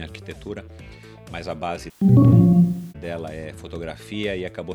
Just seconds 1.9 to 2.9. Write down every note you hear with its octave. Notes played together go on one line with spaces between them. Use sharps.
G3
B2
C#4
A#2
F3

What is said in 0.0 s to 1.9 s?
em arquitetura, mas a base